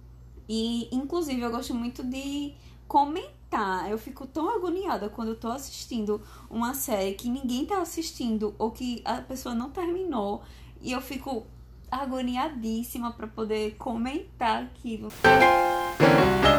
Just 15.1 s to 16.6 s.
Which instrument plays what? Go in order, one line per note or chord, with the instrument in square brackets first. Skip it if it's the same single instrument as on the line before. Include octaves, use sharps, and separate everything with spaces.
[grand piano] G1 C4 G4 A4 G6
F4 C5 G5 G#5 C6 C7
D3 E3 A#3 C4 C#4
C2 F#4
C#2 D4 G#4 D#5 E6 G7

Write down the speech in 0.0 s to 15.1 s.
E, inclusive, eu gosto muito de comentar. Eu fico tão agoniada quando eu tô assistindo uma série que ninguém tá assistindo ou que a pessoa não terminou. E eu fico agoniadíssima pra poder comentar aquilo.